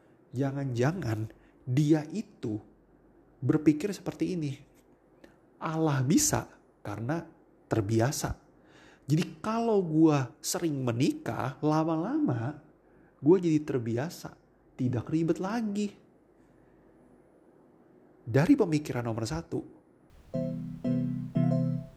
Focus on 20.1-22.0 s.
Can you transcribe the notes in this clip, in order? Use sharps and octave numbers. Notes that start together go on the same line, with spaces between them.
C3 E3 G3 B3 C5 E5
C3 E3 G3 B3 C5 E5
C3 E3 G3 B3 E5
F5
C5 E5